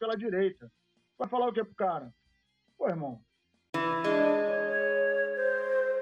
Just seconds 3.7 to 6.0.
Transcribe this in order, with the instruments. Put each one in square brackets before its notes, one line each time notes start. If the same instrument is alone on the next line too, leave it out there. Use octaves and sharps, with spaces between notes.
[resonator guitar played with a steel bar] E3
[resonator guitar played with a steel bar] G#3 [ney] D4
[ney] C#5
C#5
C5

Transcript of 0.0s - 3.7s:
pela direita. Vai falar o que pro cara? Pô, irmão,